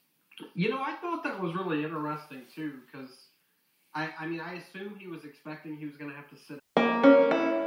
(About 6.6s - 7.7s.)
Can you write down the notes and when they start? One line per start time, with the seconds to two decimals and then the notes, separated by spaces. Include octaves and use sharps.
6.77 A#3
7.03 C#4
7.31 E4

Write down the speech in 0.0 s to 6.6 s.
You know, I thought that was really interesting too because I, I mean, I assume he was expecting he was going to have to sit